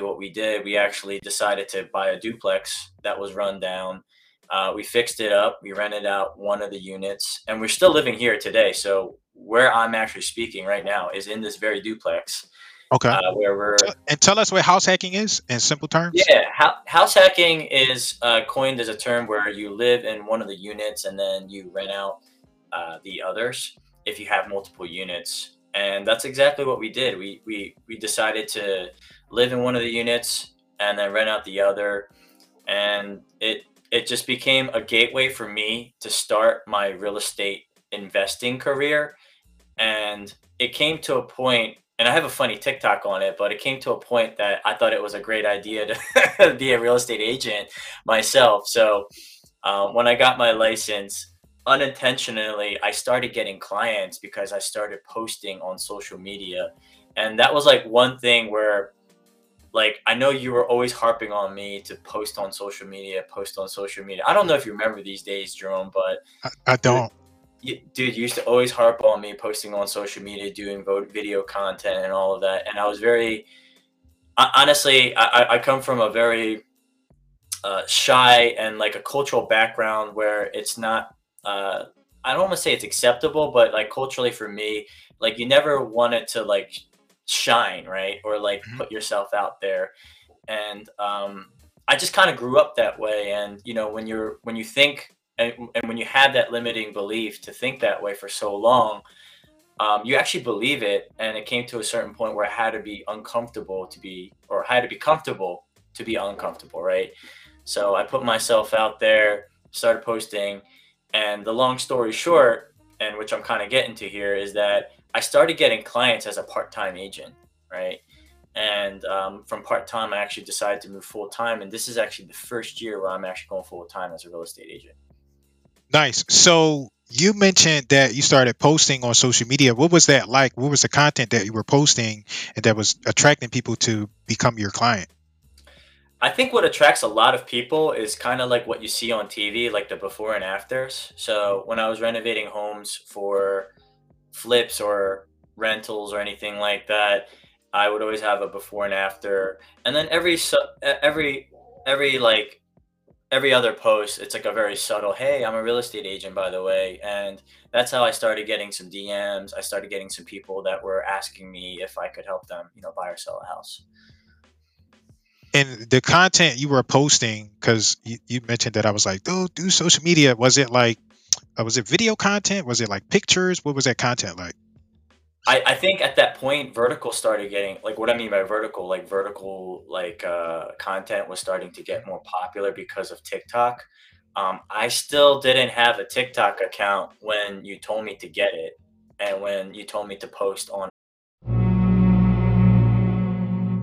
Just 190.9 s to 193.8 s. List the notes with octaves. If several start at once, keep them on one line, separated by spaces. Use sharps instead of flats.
A#1 F#3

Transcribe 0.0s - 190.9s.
what we did. We actually decided to buy a duplex that was run down. Uh, we fixed it up. We rented out one of the units and we're still living here today. So where i'm actually speaking right now is in this very duplex Okay. Uh, where we're and tell us what house hacking is in simple terms. Yeah, house hacking is uh, coined as a term where you live in one of the units and then you rent out uh, the others if you have multiple units, and that's exactly what we did. We we we decided to live in one of the units and then rent out the other, and it it just became a gateway for me to start my real estate investing career, and it came to a point and I have a funny TikTok on it, but it came to a point that I thought it was a great idea to be a real estate agent myself. So um, when I got my license, unintentionally, I started getting clients because I started posting on social media. And that was like one thing where, like, I know you were always harping on me to post on social media, post on social media. I don't know if you remember these days, Jerome, but I, I don't dude you used to always harp on me posting on social media doing video content and all of that and i was very honestly i, I come from a very uh, shy and like a cultural background where it's not uh, i don't want to say it's acceptable but like culturally for me like you never wanted to like shine right? Or like mm-hmm. put yourself out there. And um, i just kind of grew up that way. And you know when you're when you think and, and when you have that limiting belief to think that way for so long um, you actually believe it and it came to a certain point where i had to be uncomfortable to be or I had to be comfortable to be uncomfortable right? So i put myself out there started posting and the long story short and which i'm kind of getting to here is that i started getting clients as a part-time agent right? And um, from part-time i actually decided to move full-time and this is actually the first year where i'm actually going full-time as a real estate agent Nice. So you mentioned that you started posting on social media. What was that like? What was the content that you were posting and that was attracting people to become your client? I think what attracts a lot of people is kind of like what you see on TV, like the before and afters. So when I was renovating homes for flips or rentals or anything like that, I would always have a before and after, and then every every every like every other post, it's like a very subtle, "Hey, I'm a real estate agent, by the way," and that's how I started getting some DMs. I started getting some people that were asking me if I could help them, you know, buy or sell a house. And the content you were posting, because you, you mentioned that I was like, "Oh, do social media." Was it like, uh, was it video content? Was it like pictures? What was that content like? I, I think at that point vertical started getting like what I mean by vertical like vertical like uh, content was starting to get more popular because of TikTok. Um, I still didn't have a TikTok account when you told me to get it and when you told me to post on